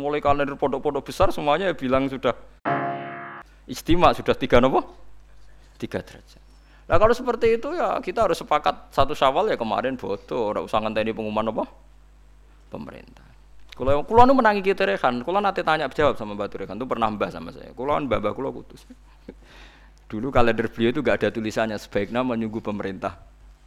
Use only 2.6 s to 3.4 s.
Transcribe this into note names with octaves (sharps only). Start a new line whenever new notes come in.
G#1 C#3 F4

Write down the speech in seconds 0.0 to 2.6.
Mulai kalender pondok-pondok besar semuanya bilang sudah